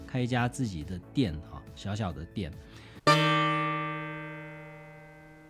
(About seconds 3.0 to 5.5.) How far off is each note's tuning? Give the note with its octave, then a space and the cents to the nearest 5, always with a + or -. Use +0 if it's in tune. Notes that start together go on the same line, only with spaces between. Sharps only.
D#3 +5 A#4 -45 D5 +0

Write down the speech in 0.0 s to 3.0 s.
开一家自己的店哈，小小的店，